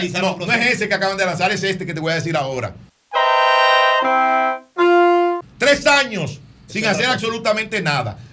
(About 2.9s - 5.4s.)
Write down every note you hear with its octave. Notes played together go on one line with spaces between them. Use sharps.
B4 C5 D#5 E5 G5 A#5
C4 E4
F4